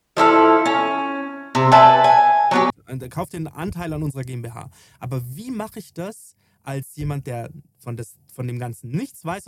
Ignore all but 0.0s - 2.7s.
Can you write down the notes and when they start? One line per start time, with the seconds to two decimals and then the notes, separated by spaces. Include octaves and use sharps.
0.17 F3 E4 A4 F5
0.66 C#4
1.55 C3
1.72 B4 E5 G#5 A5
2.04 G#5
2.51 F#3 B3 G4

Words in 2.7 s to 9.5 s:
ein, kauf dir einen Anteil an unserer GmbH. Aber wie mache ich das als jemand, der von, das, von dem Ganzen nichts weiß